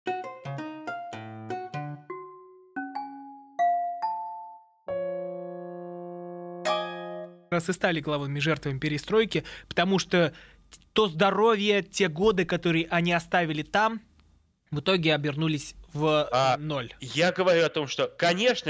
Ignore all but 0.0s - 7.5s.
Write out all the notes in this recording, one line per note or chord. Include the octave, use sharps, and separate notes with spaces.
F#4
C5
C#3
D#4
F5
A2
F#4
D3
F#4
C#4
G#5
F5
A5
F3 C#5
D#5 G#5 D6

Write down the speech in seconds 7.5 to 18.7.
раз и стали главными жертвами перестройки, потому что то здоровье, те годы, которые они оставили там, в итоге обернулись в а, ноль. Я говорю о том, что, конечно,